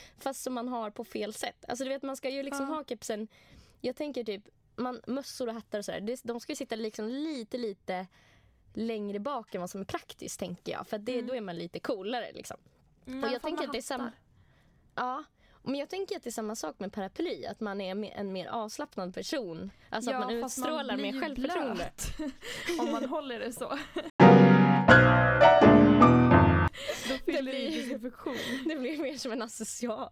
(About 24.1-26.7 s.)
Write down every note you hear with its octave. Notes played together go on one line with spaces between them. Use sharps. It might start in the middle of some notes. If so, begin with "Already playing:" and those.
C#3 F#3 G3 B3 F4 A#4
B1 C5 F6 F#6 G#6
D5 E5 F#5 A#5
D2 A#2 G#3 D4
E2 B2 D6
G#1 F2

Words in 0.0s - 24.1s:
Fast som man har på fel sätt. Alltså du vet man ska ju liksom Ja. ha kepsen. Jag tänker typ man, mössor och hattar och sådär. De ska ju sitta liksom lite lite längre bak än vad som är praktiskt tänker jag. För det, då är man lite coolare liksom. Mm, Och jag tänker att det är samma... Ja, men jag tänker att det är samma sak med paraply. Att man är en mer avslappnad person. Alltså att man utstrålar mer självförtroende. Om man håller det så.